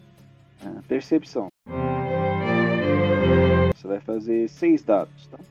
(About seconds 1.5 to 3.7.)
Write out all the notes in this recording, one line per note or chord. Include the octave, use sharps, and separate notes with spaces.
E2 C3 G3 C5
G2 E3 G3 C5
A#2 F3 D5
G2 D3 F3 C5
F2 C3 G3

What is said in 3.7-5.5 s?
Você vai fazer seis dados, tá?